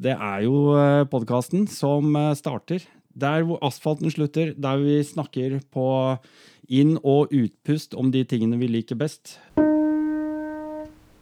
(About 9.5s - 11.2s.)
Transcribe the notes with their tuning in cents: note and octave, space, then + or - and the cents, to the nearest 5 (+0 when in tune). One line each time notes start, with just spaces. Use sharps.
D#4 -25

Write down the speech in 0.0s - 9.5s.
Det er jo eh, podkasten som eh, starter der hvor asfalten slutter, der vi snakker på inn- og utpust om de tingene vi liker best.